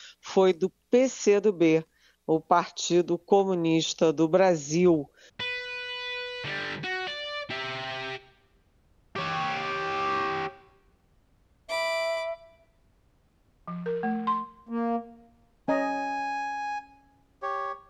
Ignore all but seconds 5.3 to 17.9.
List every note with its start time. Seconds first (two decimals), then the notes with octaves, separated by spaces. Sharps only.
5.40 B4
6.45 D3 G3
6.84 F#4
7.07 D5
7.50 G4 E5
9.16 G4 C#5
11.69 E5 B5 D6
13.68 F3
13.86 A#4
14.03 A3
14.27 C6
14.69 A#3
15.68 C#4 D#5 G#5 A#5
17.42 G4 C#5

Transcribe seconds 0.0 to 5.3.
foi do PCdoB, o Partido Comunista do Brasil,